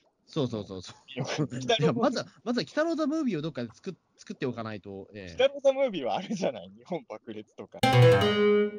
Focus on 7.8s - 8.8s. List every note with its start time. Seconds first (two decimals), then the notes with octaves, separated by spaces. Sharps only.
7.83 C4
7.93 B2
8.02 E3
8.12 G2
8.21 G#3